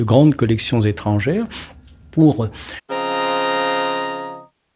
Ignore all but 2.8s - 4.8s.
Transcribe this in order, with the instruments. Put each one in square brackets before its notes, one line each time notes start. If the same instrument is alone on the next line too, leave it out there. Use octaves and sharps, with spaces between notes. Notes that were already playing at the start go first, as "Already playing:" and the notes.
[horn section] C#3 F3 C4 D#5 A#5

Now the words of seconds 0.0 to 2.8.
grandes collections étrangères pour